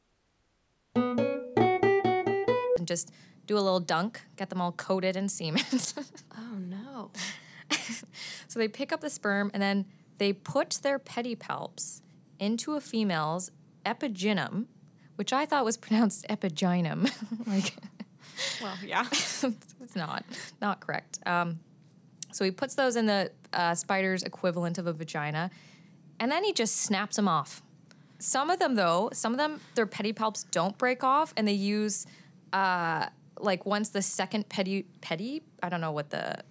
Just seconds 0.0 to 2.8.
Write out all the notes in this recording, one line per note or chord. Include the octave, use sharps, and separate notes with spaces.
B3
C#4
G4
F#4
G4
F#4
G4
B4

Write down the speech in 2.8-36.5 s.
and just do a little dunk, get them all coated in semen. Oh no. so they pick up the sperm and then they put their pedipalps into a female's epigynum, which I thought was pronounced epigynum. like Well, yeah. it's not not correct. Um, so he puts those in the uh, spider's equivalent of a vagina, and then he just snaps them off. Some of them, though, some of them, their pedipalps don't break off, and they use uh, like once the second pedi pedi. I don't know what the